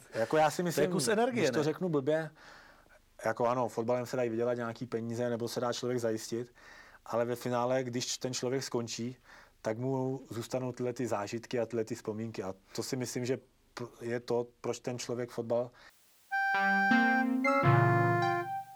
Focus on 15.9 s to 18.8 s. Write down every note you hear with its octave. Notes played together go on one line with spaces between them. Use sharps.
G5
G3
A#3 C4
C#4 E6 C7
A#2 C#3 E3 F4
G5